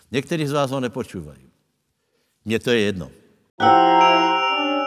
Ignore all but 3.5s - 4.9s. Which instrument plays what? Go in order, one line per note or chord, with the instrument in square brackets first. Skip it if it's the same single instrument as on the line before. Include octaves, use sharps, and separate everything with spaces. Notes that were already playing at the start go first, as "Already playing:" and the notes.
[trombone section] F3 E4 [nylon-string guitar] G4 F#5 [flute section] C5 A#5 [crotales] E6 F#6
[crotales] D7 F7
[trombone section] C#4 D4